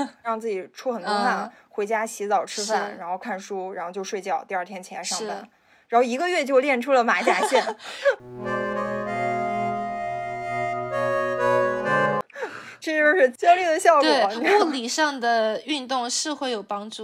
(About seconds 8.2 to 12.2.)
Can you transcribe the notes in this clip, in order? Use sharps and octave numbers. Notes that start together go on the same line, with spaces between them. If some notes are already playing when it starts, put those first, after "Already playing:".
Already playing: B2
G#3
C5 D5
G#3
C#5 D#5
B2
B2 D#5 F5
G#3
B2
B2
B2
B2
B2
B2
B2 C#5 D#5
B2
B2 B4 C#5
G#3
D3 C5 D5